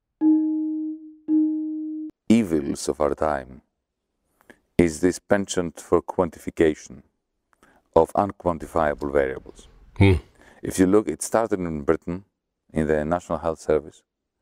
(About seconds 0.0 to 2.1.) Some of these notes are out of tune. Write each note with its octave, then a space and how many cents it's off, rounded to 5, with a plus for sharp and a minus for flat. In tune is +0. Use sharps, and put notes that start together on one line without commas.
D#4 +0
D#4 -5